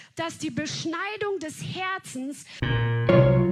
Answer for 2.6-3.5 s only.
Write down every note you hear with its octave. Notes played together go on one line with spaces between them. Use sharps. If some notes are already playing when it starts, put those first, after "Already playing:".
A#2
C2 F#3 F4 C#5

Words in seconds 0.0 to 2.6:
dass die Beschneidung des Herzens